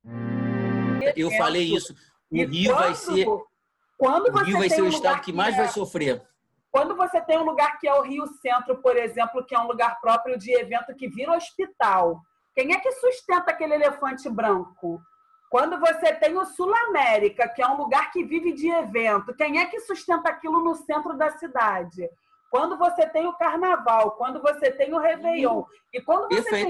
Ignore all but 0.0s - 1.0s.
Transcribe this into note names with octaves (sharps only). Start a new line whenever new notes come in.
A#2 G3 C4 G4